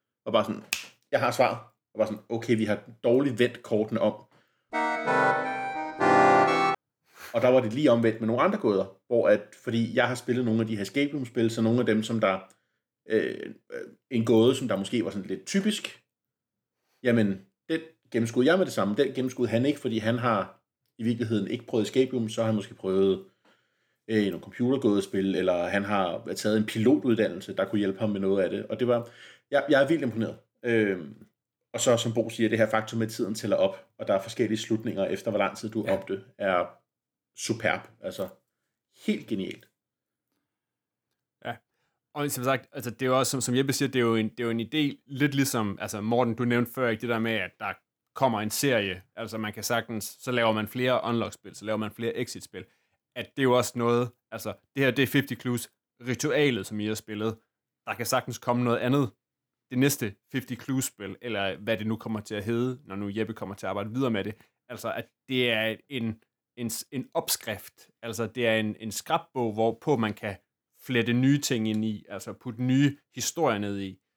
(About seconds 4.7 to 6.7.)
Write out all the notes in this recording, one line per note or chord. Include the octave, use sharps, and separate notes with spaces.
A#3 D#4 E5 F#5
C3 D#3 G3 A4 B4
G5
D#4
G#2 C3 E3 D4 F4 G4
E3 G4 C#6 E6